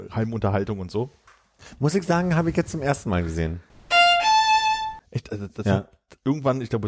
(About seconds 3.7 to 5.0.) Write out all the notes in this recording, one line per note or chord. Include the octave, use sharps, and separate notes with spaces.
F5
A5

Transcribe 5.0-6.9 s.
Echt, also das Ja. irgendwann, ich glaube